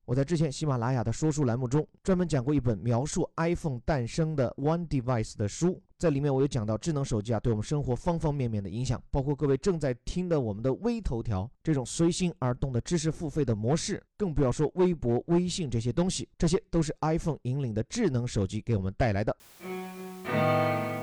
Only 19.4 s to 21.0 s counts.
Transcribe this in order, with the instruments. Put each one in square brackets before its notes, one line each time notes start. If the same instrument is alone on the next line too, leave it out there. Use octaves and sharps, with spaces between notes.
[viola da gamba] F#3
A2 D#3 B3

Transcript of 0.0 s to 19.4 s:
我在之前喜马拉雅的说书栏目中，专门讲过一本描述 iPhone 诞生的 One Device 的书。在里面，我有讲到智能手机啊，对我们生活方方面面的影响，包括各位正在听的我们的微头条这种随心而动的知识付费的模式，更不要说微博、微信这些东西，这些都是 iPhone 引领的智能手机给我们带来的。